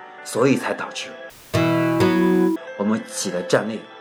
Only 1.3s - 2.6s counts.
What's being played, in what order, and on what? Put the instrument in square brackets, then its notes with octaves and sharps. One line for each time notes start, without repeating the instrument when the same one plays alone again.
[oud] B2 E3 [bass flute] E4
[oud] F#3 B3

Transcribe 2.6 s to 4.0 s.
我们企业的战略，